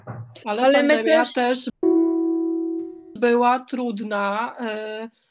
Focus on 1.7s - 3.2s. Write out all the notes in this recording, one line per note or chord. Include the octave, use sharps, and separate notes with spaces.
E4 F#4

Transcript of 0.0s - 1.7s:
Ale, Ale my pandemia też- też...